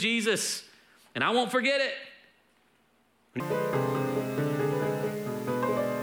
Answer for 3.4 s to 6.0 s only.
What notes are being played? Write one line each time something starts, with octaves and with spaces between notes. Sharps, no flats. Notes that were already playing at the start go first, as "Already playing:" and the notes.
Already playing: D3 F3 C5
G#3 B4
C3 G#4
C3
G#3
D3
D3 G#4
B4
G#3 G#4
G#3
B2
B2 B4
C5
G#3
D5